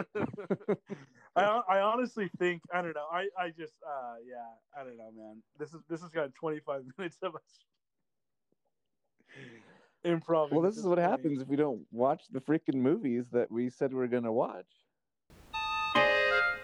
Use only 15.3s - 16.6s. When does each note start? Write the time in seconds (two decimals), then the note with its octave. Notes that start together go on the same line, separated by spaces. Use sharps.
15.53 A5 D#6
15.95 G#4 C5 D5 D#5 G#5 C6
16.31 F5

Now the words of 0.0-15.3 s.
I I honestly think I don't know. I I just uh yeah I don't know, man. This is this has got 25 minutes of us improv. Well, this is what happens if we don't watch the freaking movies that we said we are gonna watch.